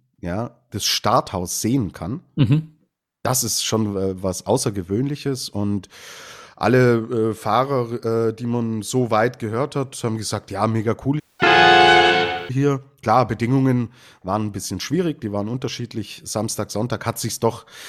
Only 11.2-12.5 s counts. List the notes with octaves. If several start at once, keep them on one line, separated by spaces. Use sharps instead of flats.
F4 G#4 A4 C5 F#5